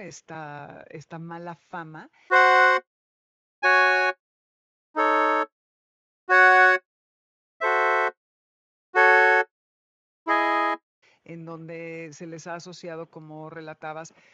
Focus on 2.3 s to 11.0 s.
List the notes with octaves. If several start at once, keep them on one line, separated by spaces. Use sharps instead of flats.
F#4 C5 F#5
F#4 C#5 G#5
D#4 A4 C#5
F#4 C#5 F#5
F#4 A4 C5 E5
F#4 A4 C#5
E4 G#4 D#5 G#5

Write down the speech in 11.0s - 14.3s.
en donde se les ha asociado, como relatabas,